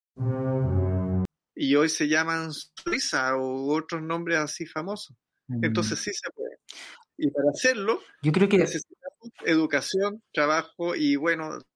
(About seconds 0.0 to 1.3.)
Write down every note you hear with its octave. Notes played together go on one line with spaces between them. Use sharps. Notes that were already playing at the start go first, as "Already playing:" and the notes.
C3
F#2